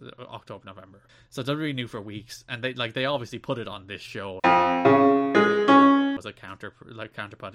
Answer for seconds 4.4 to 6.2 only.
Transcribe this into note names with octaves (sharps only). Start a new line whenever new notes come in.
F2
C#3
G#3
C#4